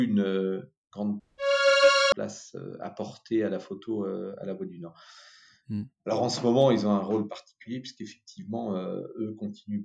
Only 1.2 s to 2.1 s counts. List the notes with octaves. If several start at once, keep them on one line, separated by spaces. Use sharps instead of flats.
C#5 F6